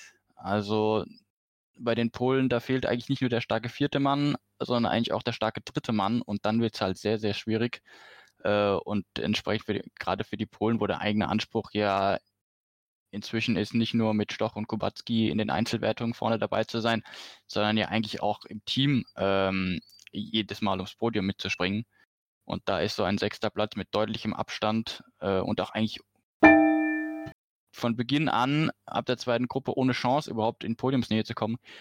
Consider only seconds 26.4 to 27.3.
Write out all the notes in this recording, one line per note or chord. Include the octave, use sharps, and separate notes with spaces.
D#4 E5 G5 A6 D7